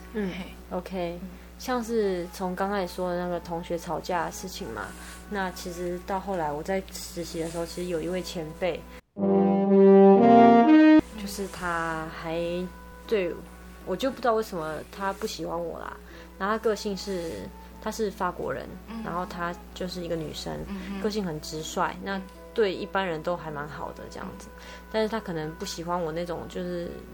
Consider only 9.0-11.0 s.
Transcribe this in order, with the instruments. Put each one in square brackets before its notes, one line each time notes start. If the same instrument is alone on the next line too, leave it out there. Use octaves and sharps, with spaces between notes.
[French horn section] G2 F3 G3
G3
F2 C3 F3 A#3
D#4